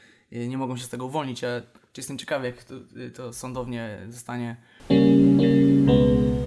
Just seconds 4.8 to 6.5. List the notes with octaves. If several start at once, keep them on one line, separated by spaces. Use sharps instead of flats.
C#3 G3 A#3 C#4
C#3 G3 A#3 C#4
C#2 B2 G#3 B3